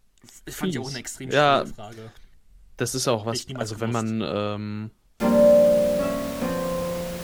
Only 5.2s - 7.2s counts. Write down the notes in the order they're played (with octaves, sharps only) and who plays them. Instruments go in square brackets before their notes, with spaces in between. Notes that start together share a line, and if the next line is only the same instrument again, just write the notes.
[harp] F3 G3 A#3 C4 D4 F4
C#4 E5
F3 B3 C4